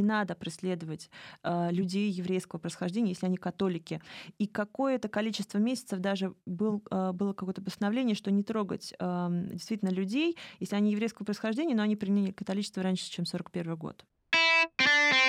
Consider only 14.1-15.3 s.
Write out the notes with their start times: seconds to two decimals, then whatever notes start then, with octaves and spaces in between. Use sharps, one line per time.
14.34 E4
14.80 C4
14.87 D4
15.12 C4